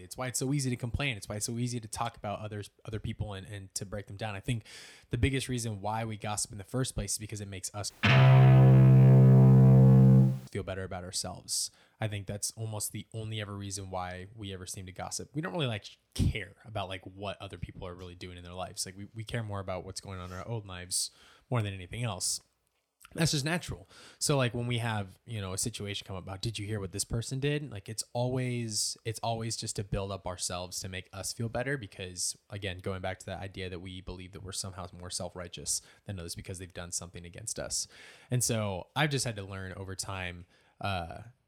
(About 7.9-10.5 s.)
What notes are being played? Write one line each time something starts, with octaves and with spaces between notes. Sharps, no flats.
C2 G2